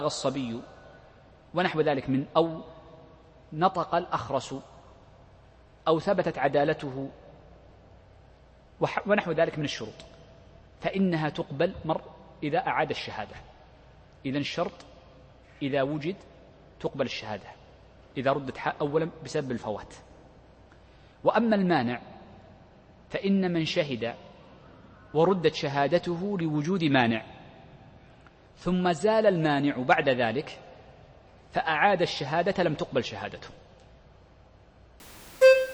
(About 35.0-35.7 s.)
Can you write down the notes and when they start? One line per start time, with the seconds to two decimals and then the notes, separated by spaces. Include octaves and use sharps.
35.41 C5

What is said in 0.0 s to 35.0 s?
الصبي ونحو ذلك من أو نطق الأخرس أو ثبتت عدالته. ونحو ذلك من الشروط. فإنها تقبل مر إذا أعاد الشهادة. إذا الشرط إذا وجد تقبل الشهادة. إذا ردت أولا بسبب الفوات. وأما المانع فإن من شهد وردت شهادته لوجود مانع. ثم زال المانع بعد ذلك فأعاد الشهادة لم تقبل شهادته.